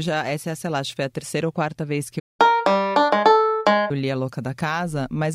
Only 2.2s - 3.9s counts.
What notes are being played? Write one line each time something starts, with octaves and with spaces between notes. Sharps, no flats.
A#4
G3
D4
G#3
A4
G#3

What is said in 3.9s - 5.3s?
eu li A Louca da Casa, mas